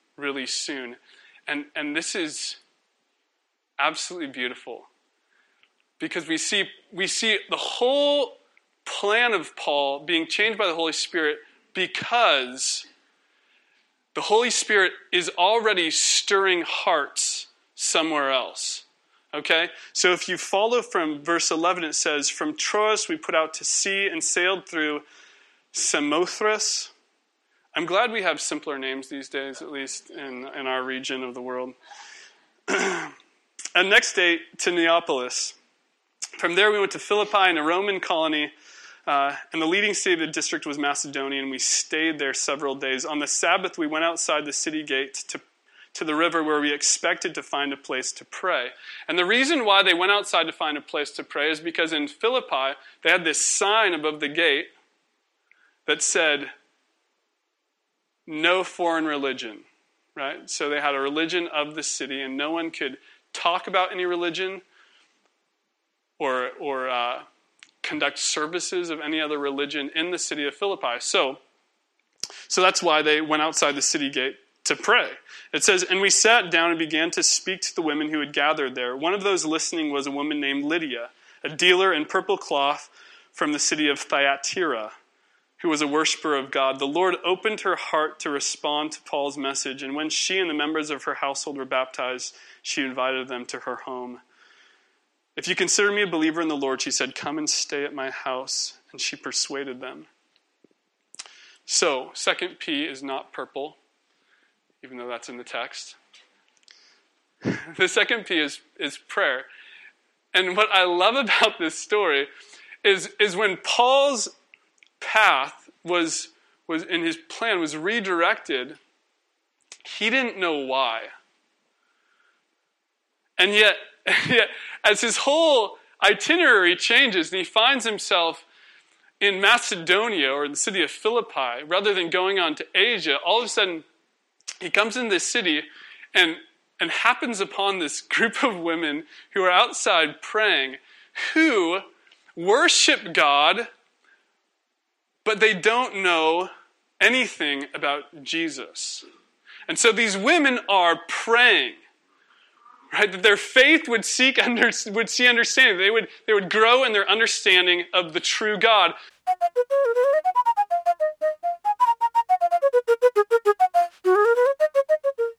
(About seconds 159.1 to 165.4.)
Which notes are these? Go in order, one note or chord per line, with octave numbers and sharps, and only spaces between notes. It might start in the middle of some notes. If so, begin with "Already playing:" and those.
F#5
F5
B4
C#5
A#4
B4
C#5
D#5
F#5
B5
A#5
G#5
F5
F5
D#5
D#5
F5
G#5
B5
A#5
A#5
A#5
F#5
F5
F5
C#5
B4
A#4
B4
G#4
A#4
G#4
F#5
F5
F#4
G#4
A#4
B4
C#5
D#5
C#5
D#5
C#5
A#4